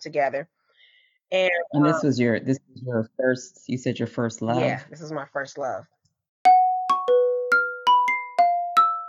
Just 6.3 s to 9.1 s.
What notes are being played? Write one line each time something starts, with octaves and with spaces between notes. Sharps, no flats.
F#5
C#6
B4
F6
B5
C7
F5
E6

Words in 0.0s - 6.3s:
together and And this was your this was your first you said your first love. yeah this is my first love